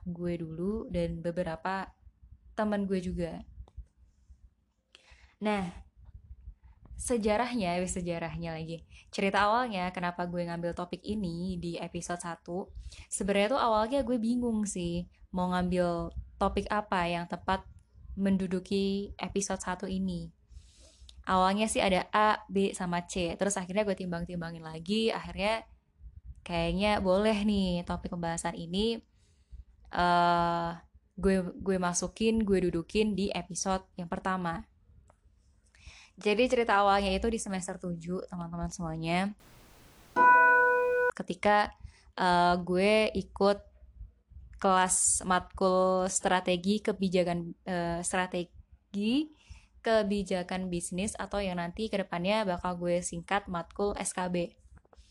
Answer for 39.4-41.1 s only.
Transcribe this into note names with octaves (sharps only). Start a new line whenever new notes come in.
B4